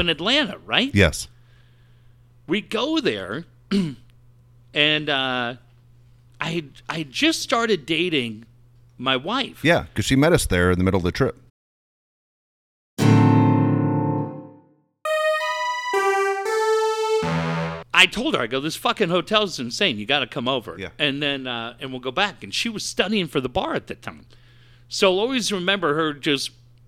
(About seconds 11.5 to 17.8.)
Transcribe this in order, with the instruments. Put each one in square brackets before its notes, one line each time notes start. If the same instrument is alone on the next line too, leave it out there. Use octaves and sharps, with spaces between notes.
[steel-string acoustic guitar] A2 D3 D#3 F3 C4
[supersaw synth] D#5
B5
G4
A4
E2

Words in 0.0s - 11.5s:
in Atlanta, right? Yes. we go there and uh, I I just started dating my wife. Yeah, because she met us there in the middle of the trip.